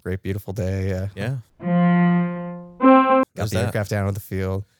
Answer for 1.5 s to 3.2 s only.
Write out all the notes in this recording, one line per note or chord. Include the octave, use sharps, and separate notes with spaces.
F3
C4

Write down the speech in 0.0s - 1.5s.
Great, beautiful day. Uh, yeah.